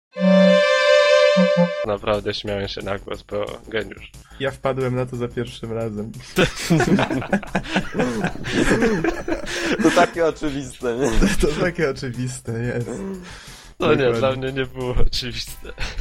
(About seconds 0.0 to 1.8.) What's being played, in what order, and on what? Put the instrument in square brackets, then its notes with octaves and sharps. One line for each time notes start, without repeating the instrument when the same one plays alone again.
[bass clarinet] F#3 [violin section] C5 D5
[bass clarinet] F#3
F3